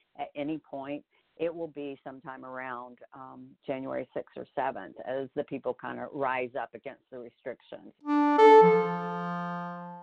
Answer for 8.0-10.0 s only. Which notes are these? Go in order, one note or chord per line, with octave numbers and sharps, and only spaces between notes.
D4
A4
F3